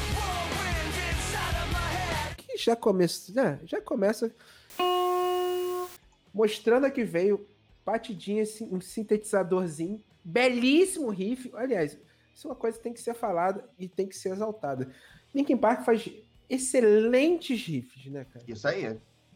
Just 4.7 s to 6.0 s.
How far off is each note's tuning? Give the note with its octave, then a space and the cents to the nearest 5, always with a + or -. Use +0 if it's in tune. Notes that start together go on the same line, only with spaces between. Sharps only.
F#4 -45